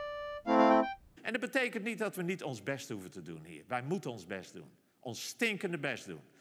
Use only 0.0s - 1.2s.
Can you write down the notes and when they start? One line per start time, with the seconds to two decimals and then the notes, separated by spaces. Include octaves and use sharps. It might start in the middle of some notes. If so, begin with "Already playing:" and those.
Already playing: D5
0.46 A3 C4 E4 F5
0.59 F5
0.70 G5
0.82 G5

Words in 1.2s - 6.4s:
En dat betekent niet dat we niet ons best hoeven te doen hier. Wij moeten ons best doen. Ons stinkende best doen.